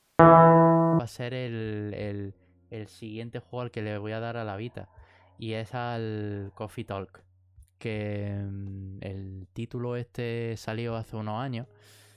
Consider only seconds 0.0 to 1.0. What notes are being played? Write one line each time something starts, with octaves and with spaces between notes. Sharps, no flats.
E3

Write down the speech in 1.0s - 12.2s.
va a ser el, el, el siguiente juego al que le voy a dar a la Vita y es al Coffee Talk. Que mm, el título este salió hace unos años.